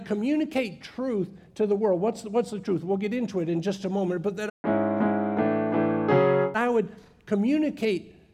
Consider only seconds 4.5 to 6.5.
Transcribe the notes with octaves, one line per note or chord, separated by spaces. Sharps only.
G#2 G#3 C#4 E4
G#2 G#3 C#4 E4
A2 E3 A3 D4
A2 E3 A3 D4
C#3 F#3 C#4 G#4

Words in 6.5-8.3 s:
I would communicate